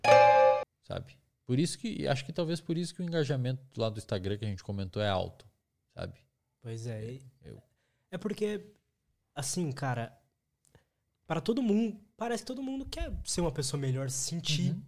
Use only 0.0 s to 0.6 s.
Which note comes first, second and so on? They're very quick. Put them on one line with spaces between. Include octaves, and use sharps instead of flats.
G#5 D5 C5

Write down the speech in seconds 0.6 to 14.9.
sabe? Por isso que, acho que talvez por isso que o engajamento lá do Instagram que a gente comentou é alto, sabe? Pois é. Eu. É porque, assim, cara, para todo mundo, parece que todo mundo quer ser uma pessoa melhor, se sentir uhum.